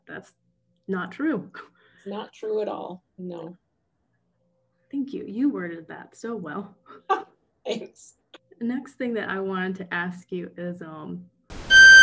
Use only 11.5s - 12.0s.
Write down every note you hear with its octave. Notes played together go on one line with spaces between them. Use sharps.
G6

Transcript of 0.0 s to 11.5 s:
that's not true. It's not true at all no. Thank you. You worded that so well. Thanks. Next thing that i wanted to ask you is um